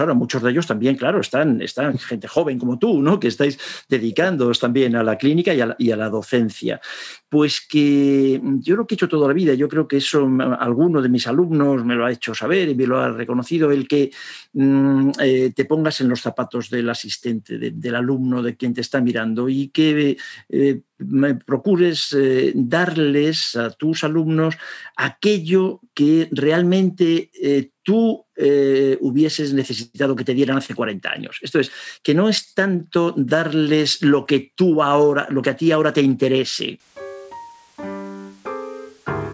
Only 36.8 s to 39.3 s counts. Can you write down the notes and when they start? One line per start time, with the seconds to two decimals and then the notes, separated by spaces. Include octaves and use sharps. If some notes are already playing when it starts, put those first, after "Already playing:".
36.96 G4 C#5
37.31 A#5
37.78 G3 D4
38.45 C4 G#4 A4 D6
39.06 G#1 D2 E4 G4 G#4 F6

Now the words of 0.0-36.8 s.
Ahora, muchos de ellos también, claro, están, están gente joven como tú, ¿no? Que estáis dedicándoos también a la clínica y a la, docencia. Pues que yo lo que he hecho toda la vida, yo creo que eso alguno de mis alumnos me lo ha hecho saber y me lo ha reconocido, el que mm, eh, te pongas en los zapatos del asistente, del alumno, de quien te está mirando y que eh, procures eh, darles a tus alumnos aquello que realmente eh, tú eh, hubieses necesitado que te dieran hace 40 años. Esto es, que no es tanto darles lo que tú ahora, lo que a ti ahora te interese.